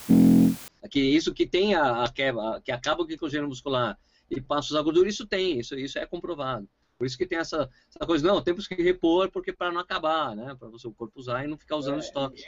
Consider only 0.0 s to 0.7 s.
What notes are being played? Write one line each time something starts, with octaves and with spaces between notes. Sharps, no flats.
F1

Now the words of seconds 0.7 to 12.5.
Aqui, isso que tem a, a quebra, que acaba o glicogênio muscular e passa a gordura, isso tem, isso, isso é comprovado. Por isso que tem essa, essa coisa, não, temos que repor porque para não acabar, né? Para o seu corpo usar e não ficar usando é, estoque.